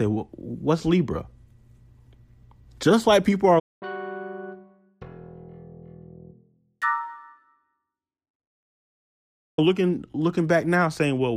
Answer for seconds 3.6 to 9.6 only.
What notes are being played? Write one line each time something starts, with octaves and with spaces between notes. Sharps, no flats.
G3 F#4 F#6
E1
A#5 D6 E6 F#6 A6 A#6